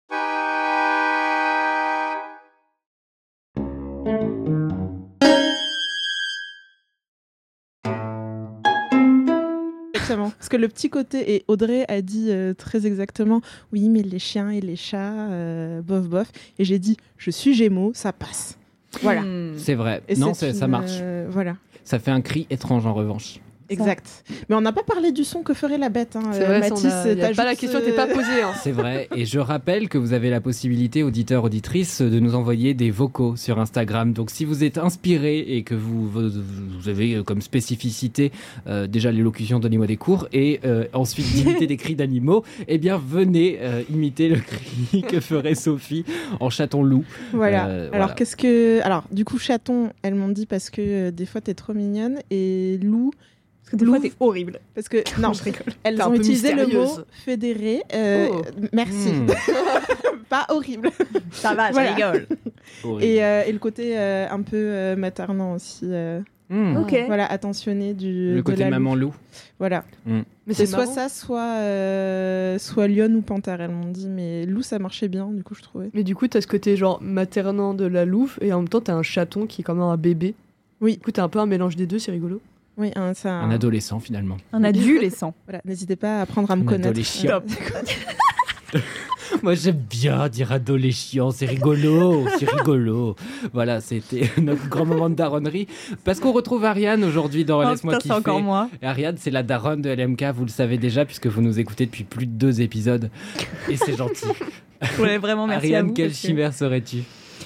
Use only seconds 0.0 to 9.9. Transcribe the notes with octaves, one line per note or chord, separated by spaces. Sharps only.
D#4 G4 B4 G5 G#5 C#6
C#2
A3
A1
D#3
F#2
C#4 D#4 G6 G#6
A2
G#5
C4
E4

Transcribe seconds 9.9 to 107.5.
exactement. Parce que le petit côté, et Audrey a dit euh, très exactement, oui, mais les chiens et les chats, euh, bof, bof. Et j'ai dit, je suis Gémeaux, ça passe. Voilà. Hmm. c'est vrai. Et non, ça une, marche. euh, voilà, Ça fait un cri étrange en revanche. Exact. Mais on n'a pas parlé du son que ferait la bête. Hein. C'est Euh, vrai, on Mathis, a- y a t'as pas la question n'était pas euh, posée. Hein. C'est vrai. Et je rappelle que vous avez la possibilité, auditeurs, auditrices, de nous envoyer des vocaux sur Instagram. Donc si vous êtes inspiré et que vous, vous, vous avez euh, comme spécificité euh, déjà l'élocution Donnez-moi des cours et euh, ensuite d'imiter des cris d'animaux, eh bien venez euh, imiter le cri que ferait Sophie en chaton-loup. Voilà. Euh, Alors voilà. qu'est-ce que, alors du coup chaton, elles m'ont dit parce que euh, des fois t'es trop mignonne et loup. Parce que des fois, t'es horrible. Parce que non, je rigole. Elles ont utilisé le mot fédéré. euh, Oh. Merci. Hmm. pas horrible. Ça va, Voilà. je rigole. Et, euh, et le côté euh, un peu euh, maternant aussi. euh, Hmm. Ok. Voilà, attentionné du. Le de côté la maman loup. loup. Voilà. Mais C'est c'est soit marrant. ça, soit euh, soit lion ou panthère. Elles m'ont dit, mais loup ça marchait bien. Du coup, je trouvais. Mais du coup, t'as ce côté genre maternant de la louve et en même temps, t'as un chaton qui est comme un bébé. Oui. Du coup, t'as un peu un mélange des deux, c'est rigolo. Oui, un, ça. Un adolescent finalement. Un adolescent. Voilà, n'hésitez pas à apprendre à me Un connaître. adolescent. Moi j'aime bien dire adolescent, c'est rigolo, c'est rigolo. Voilà, c'était notre grand moment de daronnerie. Parce qu'on retrouve Ariane aujourd'hui dans Oh, Laisse-moi kiffer. encore moi. Et Ariane, c'est la daronne de LMK, vous le savez déjà, puisque vous nous écoutez depuis plus de deux épisodes. Et c'est gentil. Ouais, vraiment, merci à Ariane, vous. quelle que- chimère serais-tu